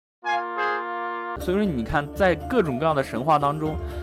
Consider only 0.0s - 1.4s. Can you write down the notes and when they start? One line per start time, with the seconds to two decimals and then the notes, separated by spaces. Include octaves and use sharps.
0.25 A#3 F4 F5 G#5
0.57 G#4 C5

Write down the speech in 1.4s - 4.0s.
所以说你看，在各种各样的神话当中，